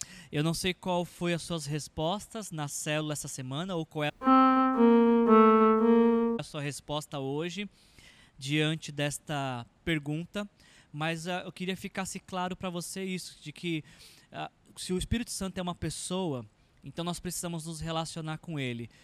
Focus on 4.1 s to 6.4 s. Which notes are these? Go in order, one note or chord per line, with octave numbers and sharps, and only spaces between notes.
C4
A#3
A3
A#3